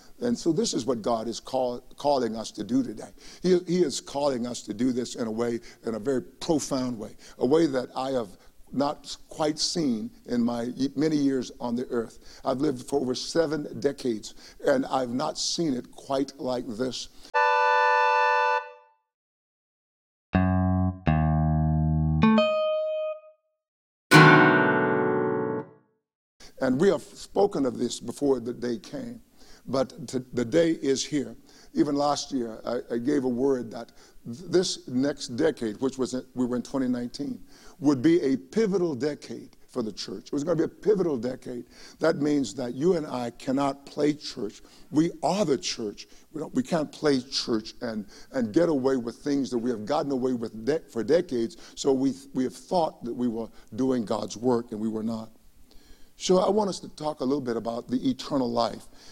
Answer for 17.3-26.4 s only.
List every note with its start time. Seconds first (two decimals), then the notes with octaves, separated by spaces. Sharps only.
17.34 B4 D5 A5
20.35 F#2
21.07 D#2
22.23 A3
22.38 D#5
24.11 G#2 B2 D3 D#3 F#3 A3